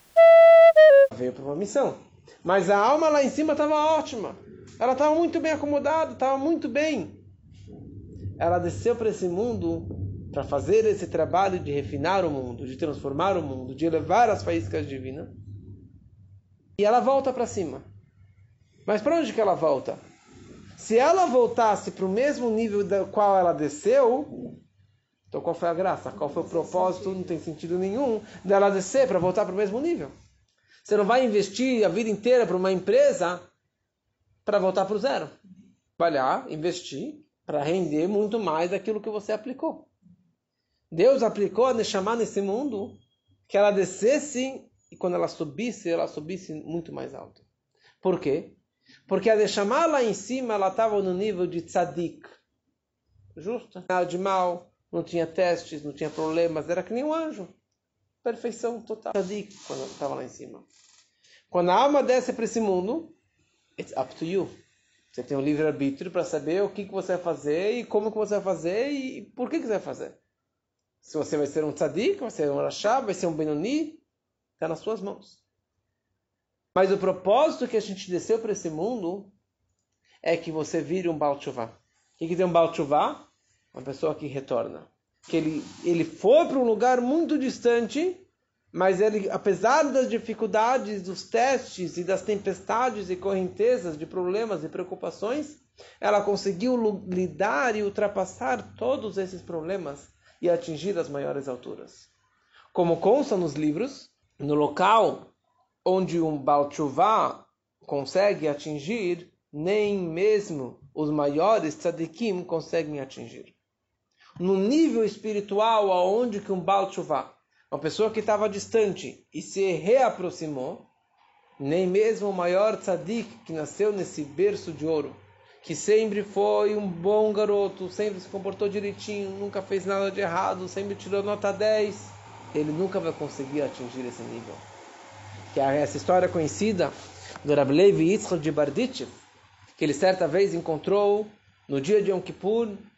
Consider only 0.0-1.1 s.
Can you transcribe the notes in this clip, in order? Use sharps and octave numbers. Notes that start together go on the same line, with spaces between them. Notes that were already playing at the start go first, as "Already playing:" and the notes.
E5
D#5
C#5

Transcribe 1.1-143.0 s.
veio para uma missão. Mas a alma lá em cima estava ótima. Ela estava muito bem acomodada, estava muito bem. Ela desceu para esse mundo para fazer esse trabalho de refinar o mundo, de transformar o mundo, de elevar as faíscas divinas. E ela volta para cima. Mas para onde que ela volta? Se ela voltasse para o mesmo nível do qual ela desceu, então qual foi a graça? Qual foi o propósito? Não tem sentido nenhum dela descer para voltar para o mesmo nível. Você não vai investir a vida inteira para uma empresa para voltar para o zero. Trabalhar, investir para render muito mais daquilo que você aplicou. Deus aplicou a chamar nesse mundo que ela descesse e quando ela subisse, ela subisse muito mais alto. Por quê? Porque a Neshama lá em cima, ela estava no nível de tzadik. Justo? Nada de mal, não tinha testes, não tinha problemas, era que nem um anjo. Perfeição total. Tzadik, quando estava lá em cima. Quando a alma desce para esse mundo, It's up to you. Você tem um livre-arbítrio para saber o que, que você vai fazer e como que você vai fazer e por que, que você vai fazer. Se você vai ser um tzadik, vai ser um rachá, vai ser um benoni, está nas suas mãos. Mas o propósito que a gente desceu para esse mundo é que você vire um Baal O que, que tem um Baal Uma pessoa que retorna. Que ele, ele foi para um lugar muito distante mas ele, apesar das dificuldades, dos testes e das tempestades e correntezas de problemas e preocupações, ela conseguiu lidar e ultrapassar todos esses problemas e atingir as maiores alturas. Como consta nos livros, no local onde um Baal consegue atingir, nem mesmo os maiores tzadikim conseguem atingir. No nível espiritual aonde que um Baal uma pessoa que estava distante e se reaproximou, nem mesmo o maior tzadik que nasceu nesse berço de ouro, que sempre foi um bom garoto, sempre se comportou direitinho, nunca fez nada de errado, sempre tirou nota 10, ele nunca vai conseguir atingir esse nível. Que é essa história conhecida do Rav Levi Yitzchak de Barditchev, que ele certa vez encontrou no dia de Yom Kippur